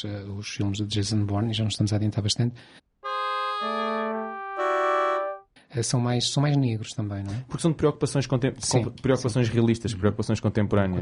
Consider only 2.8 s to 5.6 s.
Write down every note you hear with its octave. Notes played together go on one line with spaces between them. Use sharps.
G#4 C5
A3 D5
G4
E4 F#4 D5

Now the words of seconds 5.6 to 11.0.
uh, são, mais, são mais negros também, não é? Porque são de preocupações, contem sim, preocupações sim. realistas, preocupações contemporâneas.